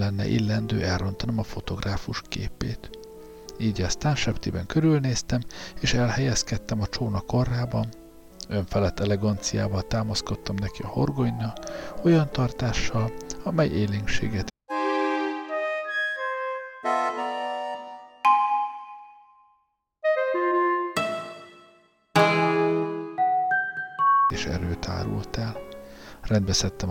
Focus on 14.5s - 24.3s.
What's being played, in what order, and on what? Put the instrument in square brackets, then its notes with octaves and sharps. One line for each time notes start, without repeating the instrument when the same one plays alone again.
[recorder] D#4 [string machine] G4 [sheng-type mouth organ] C5 G#5
[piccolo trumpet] D#5
G#6
C5
[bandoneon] B3 F4 A4 D#5 E5
B3 D5 A#5
[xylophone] G#5 C6
[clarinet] D#5
C5
F4
F4
[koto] E5
[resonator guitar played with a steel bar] E3 G#4 [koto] G#3
[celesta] F#5
G6
G6
C#6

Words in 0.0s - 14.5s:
lenne illendő elrontanom a fotográfus képét. Így aztán septiben körülnéztem, és elhelyezkedtem a csónak korrában. Önfelett eleganciával támaszkodtam neki a horgonyna, olyan tartással, amely élénkséget